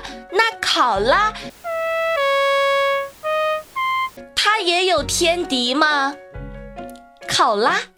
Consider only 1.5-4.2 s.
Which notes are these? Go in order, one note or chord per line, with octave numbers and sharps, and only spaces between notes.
E5
C#5
D#5
C6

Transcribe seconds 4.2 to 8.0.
它也有天敌吗？考拉